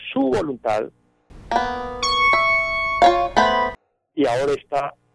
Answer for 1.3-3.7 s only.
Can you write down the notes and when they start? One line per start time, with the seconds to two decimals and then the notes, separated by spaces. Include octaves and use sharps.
1.51 A#3 B3
2.02 C#6
2.33 E5
3.02 F4 C#5 F5
3.37 A3 B3 C5 B5